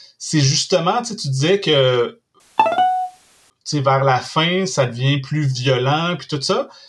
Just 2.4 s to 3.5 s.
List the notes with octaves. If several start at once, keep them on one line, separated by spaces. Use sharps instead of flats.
A5
E5
F5
F#5